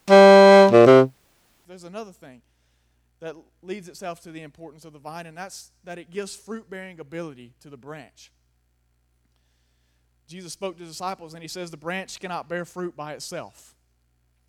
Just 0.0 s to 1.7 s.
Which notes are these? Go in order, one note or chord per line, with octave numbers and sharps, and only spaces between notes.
G3
A#2
C3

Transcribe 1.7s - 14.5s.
There's another thing that leads itself to the importance of the vine, and that's that it gives fruit bearing ability to the branch. Jesus spoke to disciples and he says the branch cannot bear fruit by itself.